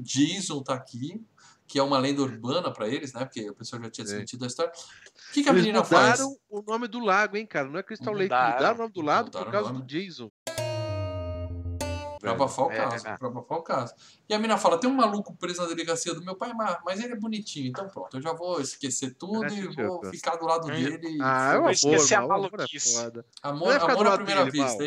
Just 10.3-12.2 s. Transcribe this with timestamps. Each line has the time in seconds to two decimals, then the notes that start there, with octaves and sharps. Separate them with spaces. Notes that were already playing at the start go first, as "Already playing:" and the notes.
10.47 E4
10.58 A#2 D#4
10.73 A2
10.89 G2
11.04 F#2
11.20 F2
11.34 F2
11.50 F2
11.65 F2
11.80 F2 D4